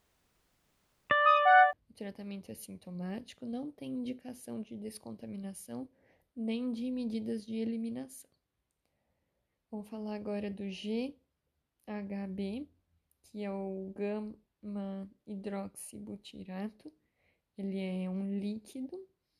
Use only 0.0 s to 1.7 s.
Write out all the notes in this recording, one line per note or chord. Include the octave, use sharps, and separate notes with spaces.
D5
D#6
F#5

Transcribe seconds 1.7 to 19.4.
o tratamento é sintomático, não tem indicação de descontaminação nem de medidas de eliminação. Vamos falar agora do GHB, que é o gama hidroxibutirato. Ele é um líquido